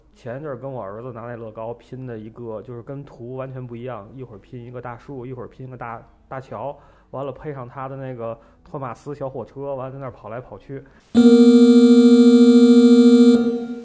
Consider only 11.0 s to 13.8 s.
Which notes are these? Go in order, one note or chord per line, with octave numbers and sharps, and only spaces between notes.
A#3 B3 A#4